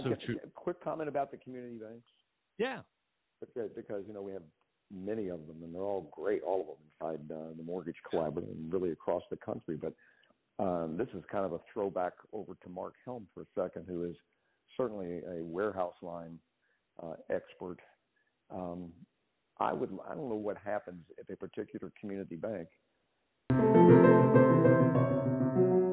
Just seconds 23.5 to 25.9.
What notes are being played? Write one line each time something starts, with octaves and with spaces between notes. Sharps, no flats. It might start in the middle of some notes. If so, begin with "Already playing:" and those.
Already playing: C3
A3
F3 A4
C3 A#4
A3 C5
C3
C3 C5
E3
C3 C5
C3
C3 C#5
C3
C3
C3
F#3
F#3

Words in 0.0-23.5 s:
so true. A quick comment about the community banks. Yeah, because, because you know we have many of them, and they're all great, all of them inside uh, the Mortgage Collaborative and really across the country. But um, this is kind of a throwback over to Marc Helm for a second, who is certainly a warehouse line uh, expert. Um, I would I don't know what happens if a particular community bank